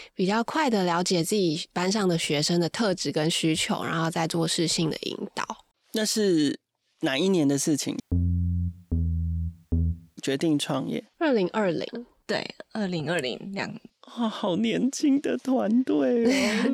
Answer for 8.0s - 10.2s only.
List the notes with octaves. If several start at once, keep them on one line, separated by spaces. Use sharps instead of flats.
F2
E2
E2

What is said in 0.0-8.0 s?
比较快的了解自己班上的学生的特质跟需求，然后再做事性的引导。那是哪一年的事情？